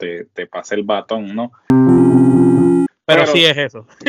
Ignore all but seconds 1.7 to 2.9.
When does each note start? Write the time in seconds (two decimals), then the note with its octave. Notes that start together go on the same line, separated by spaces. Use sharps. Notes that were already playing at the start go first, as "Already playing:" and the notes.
Already playing: C3
1.86 F3 C4
1.98 C#4
2.10 C3
2.33 F3
2.57 F3